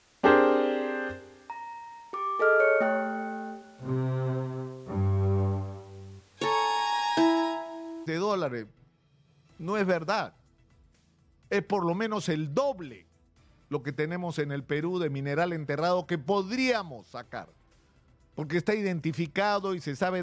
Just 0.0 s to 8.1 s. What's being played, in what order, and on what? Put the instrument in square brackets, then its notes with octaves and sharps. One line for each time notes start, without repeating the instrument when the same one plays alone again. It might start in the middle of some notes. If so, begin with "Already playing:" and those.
[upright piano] C4 D4 G4 G#4 A#4 C5
[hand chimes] A#5
G4 D6
G#4 A4 D#5 F6
C#5 C#7
A3 G4 G5 F#6
[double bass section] C3
G2
[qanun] A4 C#5 [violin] G#5 A#5
[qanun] E4